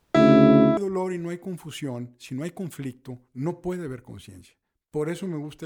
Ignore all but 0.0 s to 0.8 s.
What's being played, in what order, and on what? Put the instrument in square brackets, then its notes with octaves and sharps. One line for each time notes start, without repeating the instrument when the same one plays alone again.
[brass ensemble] D2 C#3 [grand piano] E4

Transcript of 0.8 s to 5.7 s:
dolor y no hay confusión, si no hay conflicto, no puede haber conciencia. Por eso me gusta